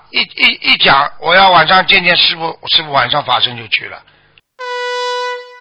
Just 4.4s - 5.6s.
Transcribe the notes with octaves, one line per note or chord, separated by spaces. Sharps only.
B4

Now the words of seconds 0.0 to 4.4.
一一一讲我要晚上见见师傅，师傅晚上法身就去了。